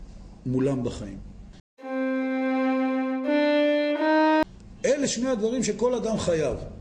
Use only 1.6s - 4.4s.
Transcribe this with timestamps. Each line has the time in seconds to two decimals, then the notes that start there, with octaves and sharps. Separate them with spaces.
1.82 C4
3.26 D4
3.98 D#4